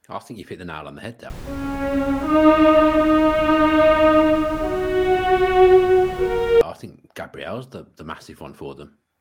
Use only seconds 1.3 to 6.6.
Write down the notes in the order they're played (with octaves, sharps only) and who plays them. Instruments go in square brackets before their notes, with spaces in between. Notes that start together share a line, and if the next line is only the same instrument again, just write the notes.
[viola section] C#4
D#4
D#4
F#4
A#4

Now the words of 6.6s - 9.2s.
I think Gabriel's the, the massive one for them.